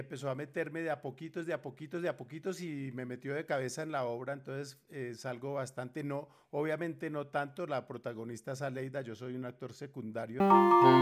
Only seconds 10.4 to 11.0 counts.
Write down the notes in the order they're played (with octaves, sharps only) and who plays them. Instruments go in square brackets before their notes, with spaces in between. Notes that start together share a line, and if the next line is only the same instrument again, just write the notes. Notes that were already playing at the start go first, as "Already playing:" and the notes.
Already playing: [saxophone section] G3
[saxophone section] F4 [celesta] A#5 D6
[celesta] A#5 D6
[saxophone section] C3 [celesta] A#5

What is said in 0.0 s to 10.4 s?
empezó a meterme de a poquitos, de a poquitos, de a poquitos y me metió de cabeza en la obra, entonces eh, salgo bastante, no, obviamente no tanto, la protagonista es Aleida, yo soy un actor secundario